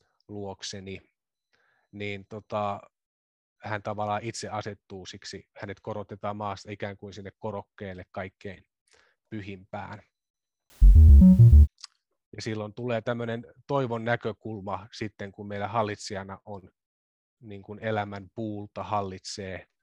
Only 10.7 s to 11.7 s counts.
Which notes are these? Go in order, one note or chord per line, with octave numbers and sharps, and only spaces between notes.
F#1
D#2
C#2
F#3
A#2
D2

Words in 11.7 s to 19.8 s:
Ja silloin tulee tämmöinen toivon näkökulma sitten, kun meillä hallitsijana on niin kuin elämän puulta hallitsee